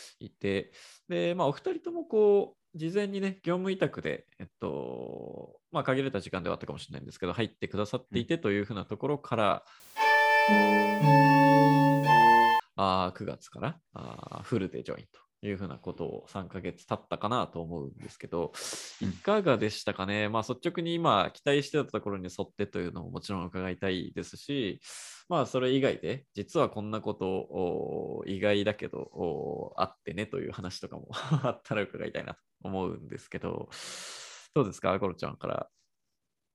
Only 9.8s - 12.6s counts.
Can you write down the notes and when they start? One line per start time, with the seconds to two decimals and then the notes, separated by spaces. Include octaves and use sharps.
9.96 A4 D5
10.48 G#2 G#3
11.00 D3 C#4 C#5 A5
12.03 A#2 A5 C6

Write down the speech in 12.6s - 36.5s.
あ9月からあフルでジョインというふうなことを3ヶ月経ったかなと思うんですけど、いかがでしたかね、まあ、率直に今、期待してたところに沿ってというのももちろん伺いたいですし、まあ、それ以外で、実はこんなことお意外だけどおあってねという話とかもあったら伺いたいなと思うんですけど、どうですか、コロちゃんから。